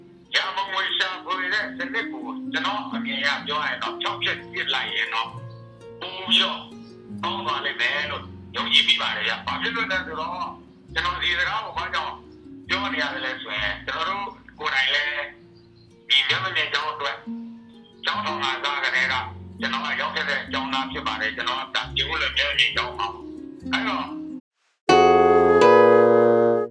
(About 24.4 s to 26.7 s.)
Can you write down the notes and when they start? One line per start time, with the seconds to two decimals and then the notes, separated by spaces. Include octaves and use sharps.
24.89 F2 F#4 G#4
25.61 A#2 B4